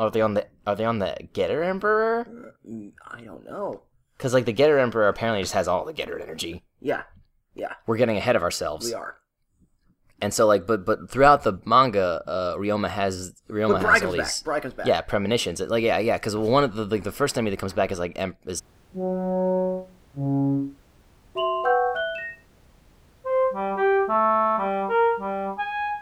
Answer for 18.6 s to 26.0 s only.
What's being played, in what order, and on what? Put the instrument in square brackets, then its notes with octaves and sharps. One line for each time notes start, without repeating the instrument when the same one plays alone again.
[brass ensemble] F#3
C#3
[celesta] F#4 E5 C6 F7 F#7
B4 F#5 G5 C#6 E6 G6
E5 F#6 G7
A#6 E7
[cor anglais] C5
G3
G4
A3
G3
A#4
G3
G#5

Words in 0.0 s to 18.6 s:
Are they on the? Are they on the Getter Emperor? Mm, I don't know. Cause like the Getter Emperor apparently just has all the Getter energy. Yeah, yeah, We're getting ahead of ourselves. we are. And so like, but but throughout the manga, uh, Ryoma has Ryoma has all comes back. these. Comes back. Yeah, premonitions. Like yeah, yeah. Because one of the like the first enemy that comes back is like em- is